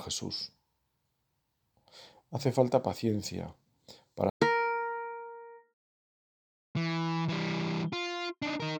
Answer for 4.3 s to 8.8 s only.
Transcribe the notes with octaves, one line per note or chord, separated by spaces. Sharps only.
A#4
E3
E3 G3
F4
D4 D#4
D#4 A#4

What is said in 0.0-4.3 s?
Jesús. Hace falta paciencia para